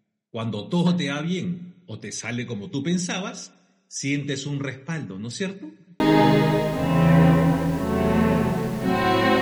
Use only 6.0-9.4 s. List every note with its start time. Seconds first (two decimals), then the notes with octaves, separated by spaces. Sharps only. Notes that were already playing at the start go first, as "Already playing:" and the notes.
Already playing: C3 D#3 G#3 D#4 G#4
6.71 E2 C#3 E3 C4
7.75 E2 C3 F#3 A3
8.79 A2 F#3 C4 F#4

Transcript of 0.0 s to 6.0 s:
Cuando todo te va bien o te sale como tú pensabas, sientes un respaldo, ¿no es cierto?